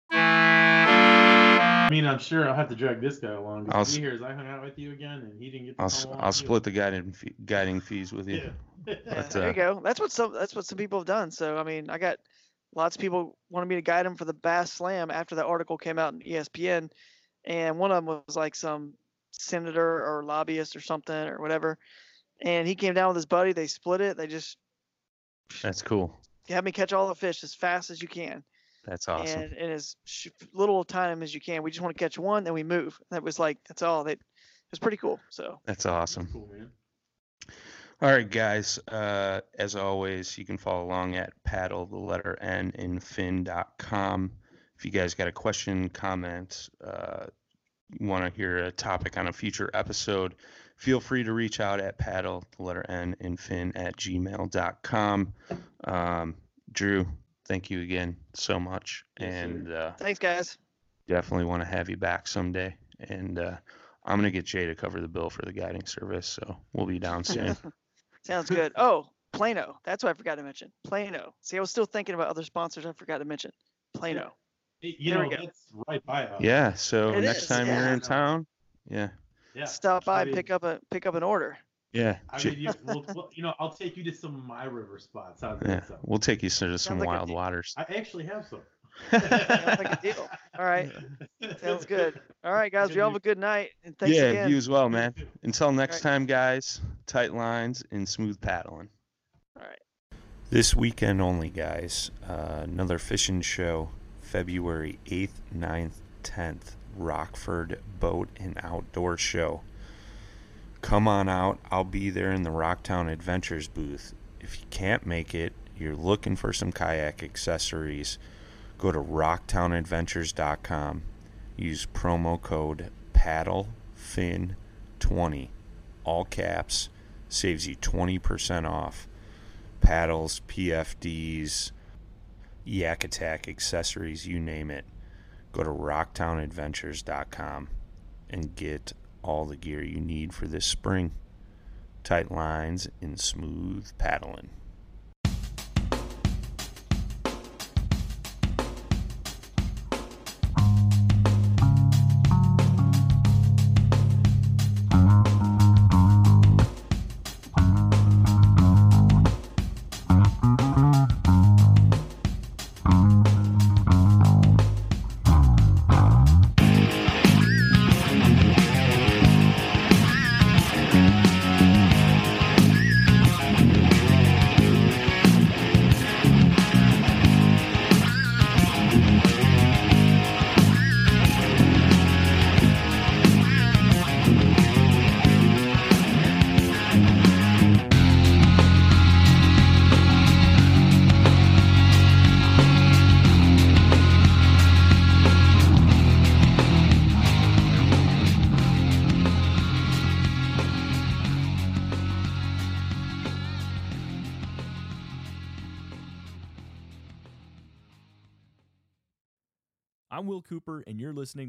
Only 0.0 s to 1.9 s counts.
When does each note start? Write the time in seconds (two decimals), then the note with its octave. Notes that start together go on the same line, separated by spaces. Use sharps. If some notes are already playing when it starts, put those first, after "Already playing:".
0.10 E3 A3 E4
0.84 G3 A#3 D4 F4 A4
1.58 F3 A#3